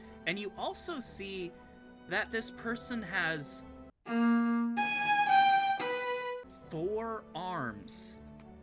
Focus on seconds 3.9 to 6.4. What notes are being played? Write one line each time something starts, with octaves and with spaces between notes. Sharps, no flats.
A#3
G#5
G5
B4